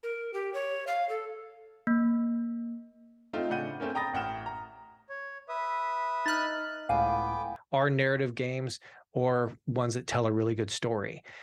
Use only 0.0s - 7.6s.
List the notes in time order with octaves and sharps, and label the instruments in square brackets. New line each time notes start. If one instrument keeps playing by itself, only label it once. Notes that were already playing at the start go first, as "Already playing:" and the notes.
[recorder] A#4
G4
C#5
F5
A4
[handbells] A#3
[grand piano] A3 C4 D#4 F4
A2 C#3 D4 F#5 G6 D#7
A3 C4 C#4 A#4
G5 A#5 B5 D#6 A6 A#6
A1 A2 F#5 G5 F6 E7
A#5
[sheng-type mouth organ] C#5
B4 E5 D#6
[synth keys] D#4 F#6 [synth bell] F6 A6
[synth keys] C#2 A2 [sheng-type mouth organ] B3 G5 D6 [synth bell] F5 G#5